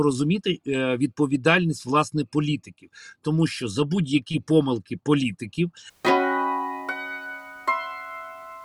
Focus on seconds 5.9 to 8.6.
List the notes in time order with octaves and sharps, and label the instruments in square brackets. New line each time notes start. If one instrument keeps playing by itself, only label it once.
[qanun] C#4 F#4 G5 [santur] D#5 B5
[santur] F#5
E5 C6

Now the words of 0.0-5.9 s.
розуміти е, відповідальність власне політиків, тому що за будь-які помилки політиків,